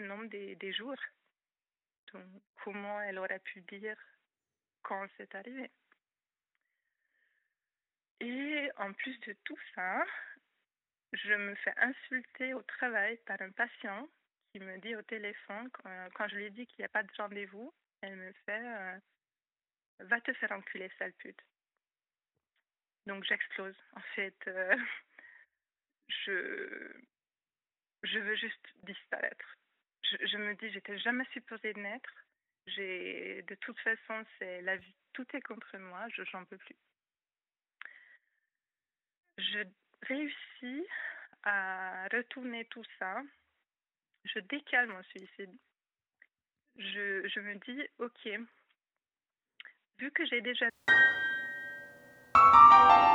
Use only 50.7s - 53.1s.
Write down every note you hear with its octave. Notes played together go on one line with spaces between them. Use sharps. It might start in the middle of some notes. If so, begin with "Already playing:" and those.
G6 A#6
C#6 E6
A#5 D6
G5 A#5
F5 A5